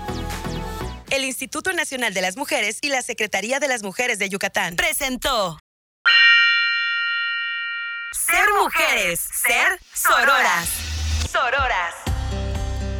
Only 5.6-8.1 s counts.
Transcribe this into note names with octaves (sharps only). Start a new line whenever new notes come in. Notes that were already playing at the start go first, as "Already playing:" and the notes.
F6 G6 A#6 D7 F7 F#7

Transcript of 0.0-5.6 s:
el Instituto Nacional de las Mujeres y la Secretaría de las Mujeres de Yucatán presentó